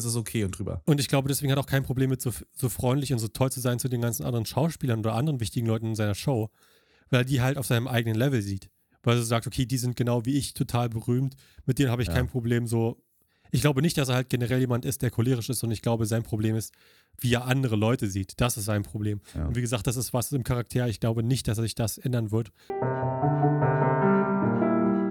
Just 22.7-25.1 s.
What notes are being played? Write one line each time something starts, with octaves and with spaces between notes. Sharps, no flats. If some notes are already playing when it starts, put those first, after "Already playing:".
Already playing: G4
C3
C3
D3
D3
C3
C3
G3
G3
A#2
E4
G3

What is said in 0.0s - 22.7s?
ist, ist okay und drüber. Und ich glaube, deswegen hat er auch kein Problem mit so, so freundlich und so toll zu sein zu den ganzen anderen Schauspielern oder anderen wichtigen Leuten in seiner Show, weil er die halt auf seinem eigenen Level sieht. Weil er sagt, okay, die sind genau wie ich, total berühmt, mit denen habe ich Ja. kein Problem so. Ich glaube nicht, dass er halt generell jemand ist, der cholerisch ist, und ich glaube, sein Problem ist, wie er andere Leute sieht. Das ist sein Problem. Ja. Und wie gesagt, das ist was im Charakter. Ich glaube nicht, dass er sich das ändern wird.